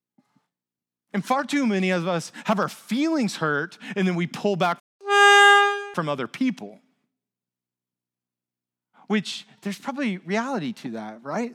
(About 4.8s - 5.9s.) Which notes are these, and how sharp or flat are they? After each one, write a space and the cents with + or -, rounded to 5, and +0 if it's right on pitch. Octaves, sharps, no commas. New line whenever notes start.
G#4 -45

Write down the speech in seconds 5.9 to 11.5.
from other people which there's probably reality to that, right?